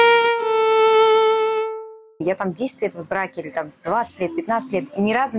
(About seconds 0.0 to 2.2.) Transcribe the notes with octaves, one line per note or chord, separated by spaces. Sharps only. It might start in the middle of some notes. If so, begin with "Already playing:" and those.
Already playing: A#4
A4